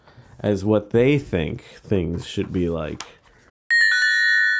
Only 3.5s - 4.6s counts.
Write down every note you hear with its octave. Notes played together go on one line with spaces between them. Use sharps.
A#6
A6
F#6
A6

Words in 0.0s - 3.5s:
as what they think things should be like